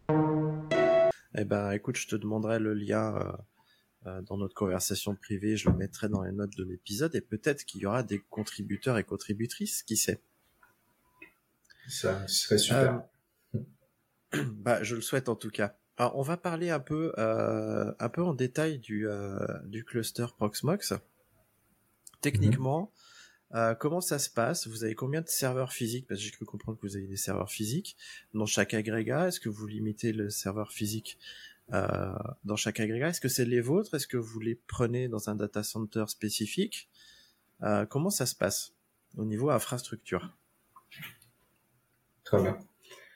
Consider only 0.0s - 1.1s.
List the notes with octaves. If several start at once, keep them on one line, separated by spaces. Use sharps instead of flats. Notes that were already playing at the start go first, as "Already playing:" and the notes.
D#3
F#4 E5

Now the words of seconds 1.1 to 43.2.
Eh ben, écoute, je te demanderai le lien euh, euh, dans notre conversation privée. Je le mettrai dans les notes de l'épisode et peut-être qu'il y aura des contributeurs et contributrices, qui sait. Ça serait super. Euh, bah, je le souhaite en tout cas. Alors, on va parler un peu, euh, un peu en détail du, euh, du cluster Proxmox. Techniquement, euh, comment ça se passe? Vous avez combien de serveurs physiques? Parce que j'ai cru comprendre que vous avez des serveurs physiques. Dans chaque agrégat. Est-ce que vous limitez le serveur physique euh, dans chaque agrégat? Est-ce que c'est les vôtres? Est-ce que vous les prenez dans un data center spécifique? Euh, Comment ça se passe au niveau infrastructure? Très bien.